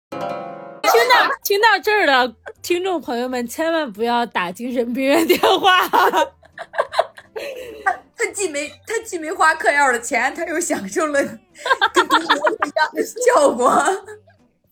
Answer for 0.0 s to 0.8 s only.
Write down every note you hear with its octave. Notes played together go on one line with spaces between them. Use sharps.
C#3 E3 F#3 G#3 C4 F4
G3
F#3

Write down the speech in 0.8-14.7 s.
到听到这儿的听众朋友们，千万不要打精神病院电话。他他既没他既没花嗑药的钱，他又享受了跟毒魔一样的效果。